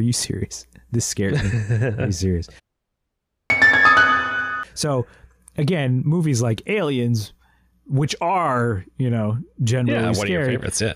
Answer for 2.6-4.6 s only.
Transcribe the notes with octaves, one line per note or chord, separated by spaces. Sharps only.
C#7
A6
G#6
D#6
F#6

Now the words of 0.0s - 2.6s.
you serious? This scared me. are you serious?